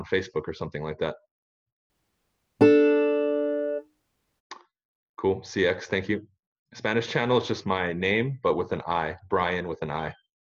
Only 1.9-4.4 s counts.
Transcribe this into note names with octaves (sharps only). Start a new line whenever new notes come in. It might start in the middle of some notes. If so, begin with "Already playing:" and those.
D4 A4